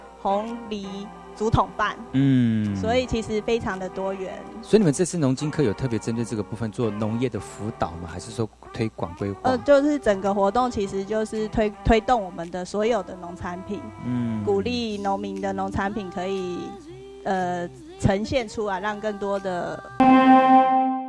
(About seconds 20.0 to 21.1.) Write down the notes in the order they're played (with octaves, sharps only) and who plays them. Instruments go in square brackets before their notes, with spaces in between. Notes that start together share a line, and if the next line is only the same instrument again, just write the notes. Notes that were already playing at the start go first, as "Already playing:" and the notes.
Already playing: [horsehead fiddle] C4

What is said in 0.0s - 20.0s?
红梨竹筒饭，嗯，所以其实非常的多元。所以你们这次农经科有特别针对这个部分做农业的辅导吗？还是说推广规划？呃，就是整个活动其实就是推推动我们的所有的农产品，嗯鼓励农民的农产品可以呃呈现出来，让更多的